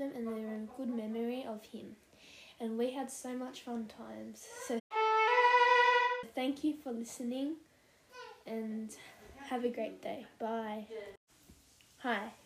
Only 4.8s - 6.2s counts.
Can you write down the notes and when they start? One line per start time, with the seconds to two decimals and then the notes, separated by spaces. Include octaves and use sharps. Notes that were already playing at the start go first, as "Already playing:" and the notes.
4.93 A4
5.28 B4